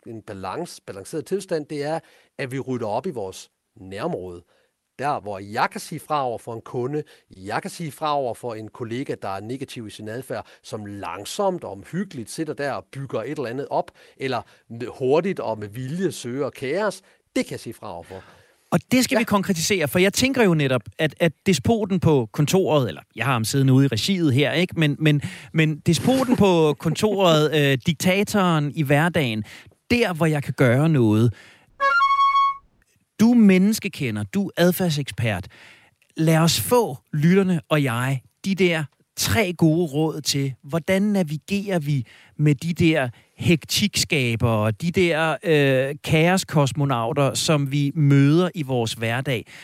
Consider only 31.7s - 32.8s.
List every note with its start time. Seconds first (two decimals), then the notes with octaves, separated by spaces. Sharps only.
31.81 C#5
31.91 F6
32.00 C#6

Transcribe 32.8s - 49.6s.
Du menneskekender, du adfærdsekspert. Lad os få lytterne og jeg de der tre gode råd til, hvordan navigerer vi med de der hektikskaber, de der øh, kaoskosmonauter, som vi møder i vores hverdag.